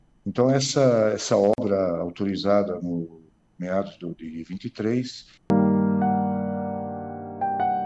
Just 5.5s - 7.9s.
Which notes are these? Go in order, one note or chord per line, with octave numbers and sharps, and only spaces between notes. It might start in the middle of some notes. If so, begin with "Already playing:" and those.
Already playing: G2 D#3 G3 A#3 F5
F#5
G5
F#5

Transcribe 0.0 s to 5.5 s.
Então, essa, essa obra autorizada no meados de 23